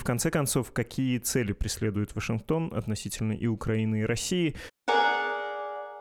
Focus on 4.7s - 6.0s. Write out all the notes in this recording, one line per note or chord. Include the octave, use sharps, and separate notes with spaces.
G#4 A#4 D5 F#5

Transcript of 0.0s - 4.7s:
конце концов, какие цели преследует Вашингтон относительно и Украины, и России.